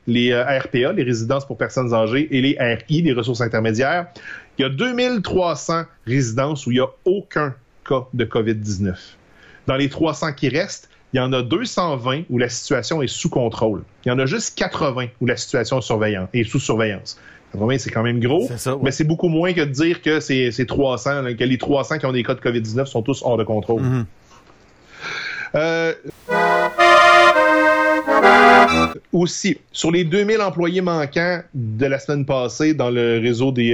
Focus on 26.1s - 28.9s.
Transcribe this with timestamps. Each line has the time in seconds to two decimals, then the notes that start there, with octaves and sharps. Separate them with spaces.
26.30 F3 G#3 B4
26.79 F4 D5 D#5 F5 C6 D#6
27.34 D#4 C5
28.07 A3 C#4 D#4
28.22 G#3 B3 G4 G#4 B4 F5
28.67 E2 D6 E6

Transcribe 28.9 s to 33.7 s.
aussi, sur les 2000 employés manquants de la semaine passée dans le réseau des